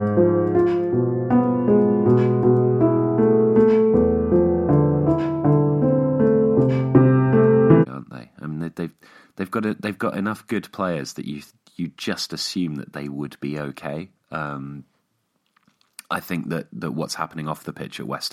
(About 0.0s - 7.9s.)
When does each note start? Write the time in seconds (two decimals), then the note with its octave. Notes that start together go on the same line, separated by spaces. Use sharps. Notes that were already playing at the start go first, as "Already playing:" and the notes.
Already playing: G#2 G#3
0.17 F3
0.55 F4
0.92 B2
1.30 B3
1.68 G#3
2.06 B2
2.43 B2
2.81 E4
3.18 A3
3.56 A3
3.94 E2
4.32 F3
4.69 D3
5.07 E4
5.44 D3
5.82 C4
6.20 A3
6.57 C3
6.95 C3
7.33 A3
7.70 E3